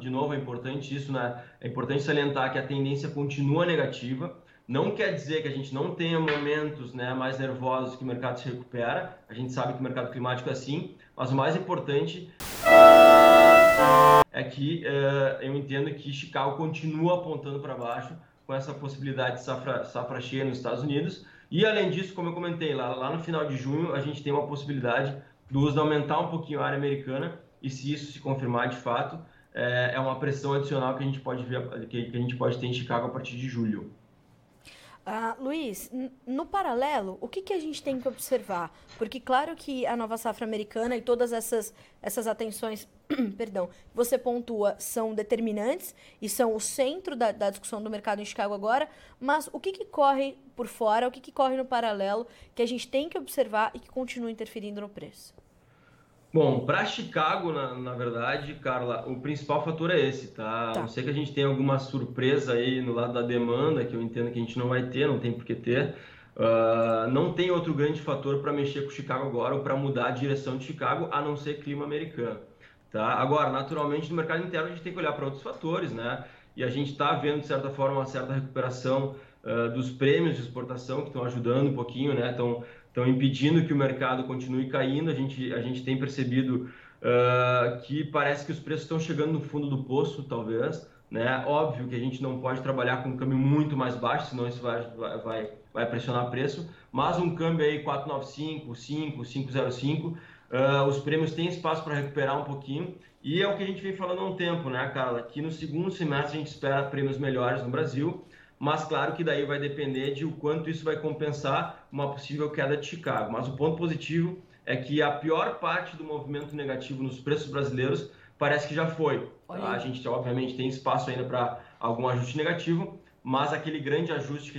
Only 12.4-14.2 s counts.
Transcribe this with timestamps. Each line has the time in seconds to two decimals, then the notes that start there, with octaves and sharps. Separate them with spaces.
12.65 A2 F3 B3 D4 E5
13.76 D3 A3 C4 C5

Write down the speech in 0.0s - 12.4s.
De novo, é importante isso, né? É importante salientar que a tendência continua negativa. Não quer dizer que a gente não tenha momentos né, mais nervosos que o mercado se recupera, a gente sabe que o mercado climático é assim, mas o mais importante